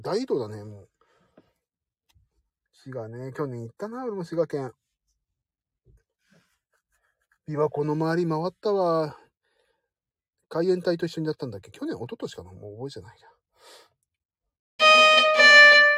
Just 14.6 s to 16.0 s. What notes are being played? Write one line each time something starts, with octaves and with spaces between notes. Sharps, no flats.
D#5
D5